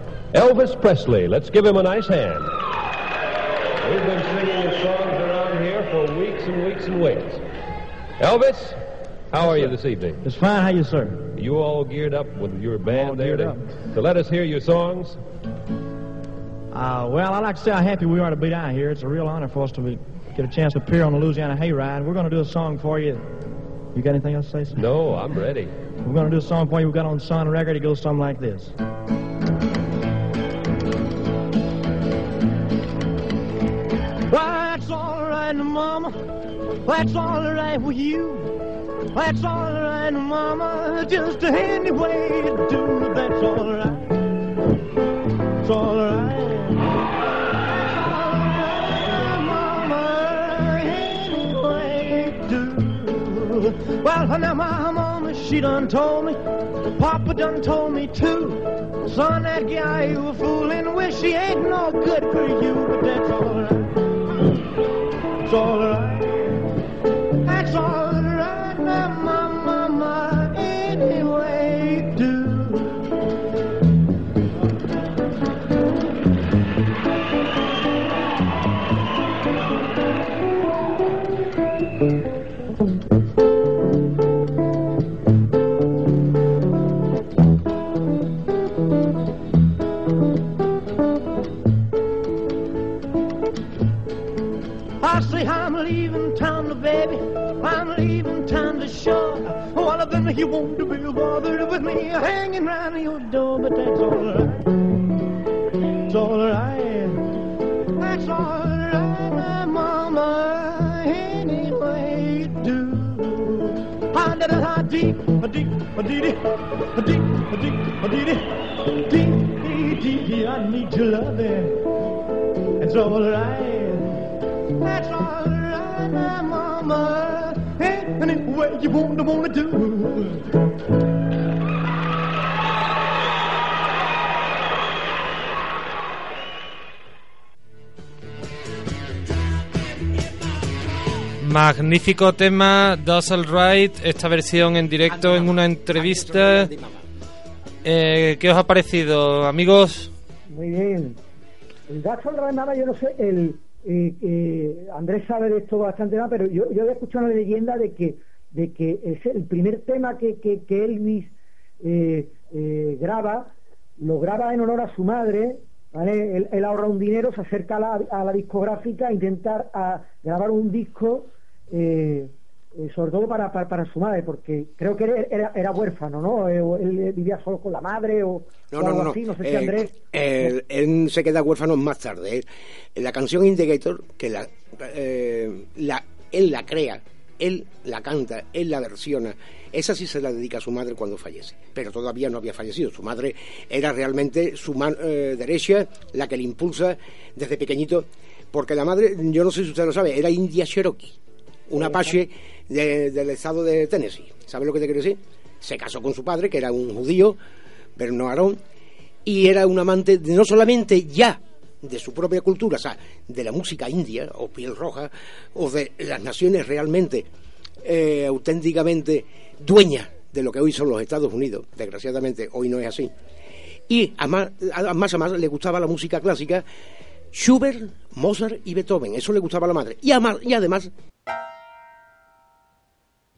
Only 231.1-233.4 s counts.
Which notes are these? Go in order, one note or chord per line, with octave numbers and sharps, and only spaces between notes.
E5 F5 G5 A#5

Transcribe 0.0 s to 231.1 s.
Elvis Presley. Let's give him a nice hand. We've been singing his songs around here for weeks and weeks and weeks. Elvis, how are you this evening? It's fine. How you, sir? You all geared up with your band All there geared to, to let us hear your songs? Uh, well, I'd like to say how happy we are to be down here. It's a real honor for us to be, get a chance to appear on the Louisiana Hayride. We're going to do a song for you. You got anything else to say, sir? No, I'm ready. We're going to do a song for you. We've got on Sun record. It goes something like this. That's all right with you. That's all right, Mama. Just any way you do. That's all right. It's all right. Well, now my mama, she done told me. Papa done told me too. Son, that guy you were fooling with, she ain't no good for you. But that's all right. It's all Them he won't be bothered with me hanging round your door, but that's all right. It's all right. That's all right, my mama. Anyway, you do. Ah, da da da dee, a dee, a dee dee, a dee, a dee, a dee dee, dee dee dee. I need your loving. It's all right. That's all way you wanna wanna do. Magnífico tema, Does All Right, esta versión en directo en una entrevista. Eh, ¿Qué os ha parecido, amigos? Muy bien. El All Right Mama, yo no sé, el, eh, eh, Andrés sabe de esto bastante más, pero yo, yo había escuchado una leyenda de que, de que es el primer tema que, que, que Elvis eh, eh, graba, lo graba en honor a su madre, ¿vale? Él, él ahorra un dinero, se acerca a la, a la discográfica a intentar a grabar un disco, eh, eh, sobre todo para, para, para su madre, porque creo que era, era, era huérfano, ¿no? Eh, él vivía solo con la madre o, No, o no, algo no. no. así, no sé si Eh, Andrés... él se queda huérfano más tarde. La canción Indicator, que la, la, él la crea, él la canta, él la versiona, esa sí se la dedica a su madre cuando fallece. Pero todavía no había fallecido. Su madre era realmente su mano eh, derecha, la que le impulsa desde pequeñito. Porque la madre, yo no sé si usted lo sabe, era india Cherokee, un apache de- del estado de Tennessee. ¿Sabe lo que te quiero decir? Se casó con su padre, que era un judío, Bernard Aarón, y era un amante de- no solamente ya de su propia cultura, o sea, de la música india o piel roja, o de las naciones realmente eh, auténticamente dueñas de lo que hoy son los Estados Unidos. Desgraciadamente hoy no es así. Y a más a más, le gustaba la música clásica, Schubert, Mozart y Beethoven. Eso le gustaba a la madre. Y, además